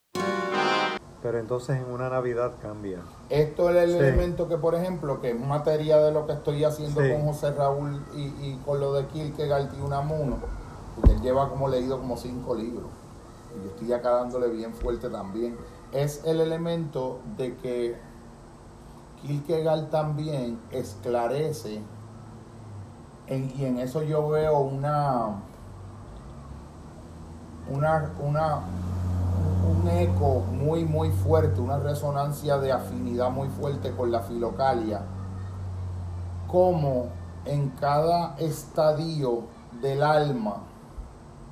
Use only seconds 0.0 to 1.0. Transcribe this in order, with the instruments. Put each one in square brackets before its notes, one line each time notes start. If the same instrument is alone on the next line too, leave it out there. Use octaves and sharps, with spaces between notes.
[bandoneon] A#2 F4 [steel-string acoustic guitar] G3 F#4
[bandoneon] D#3 G#3 [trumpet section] B3 C4